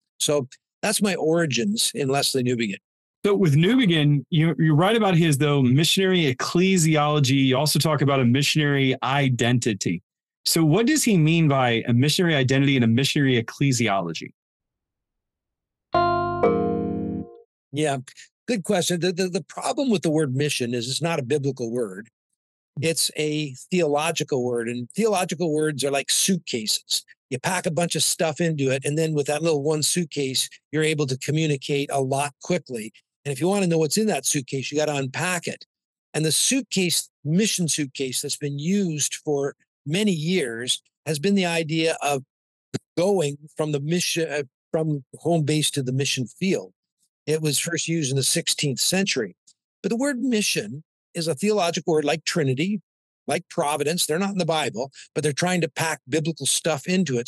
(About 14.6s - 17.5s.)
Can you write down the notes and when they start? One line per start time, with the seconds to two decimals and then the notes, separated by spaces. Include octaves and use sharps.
15.94 G#1 F4 E5
16.43 F2 G#2 G#4 A#4 F5